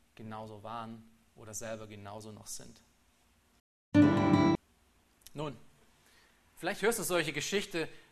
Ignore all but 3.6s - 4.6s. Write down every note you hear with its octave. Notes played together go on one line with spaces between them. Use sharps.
D4
D2 D3 G3 E4
E4
E4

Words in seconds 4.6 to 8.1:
Nun, vielleicht hörst du solche, Geschichte,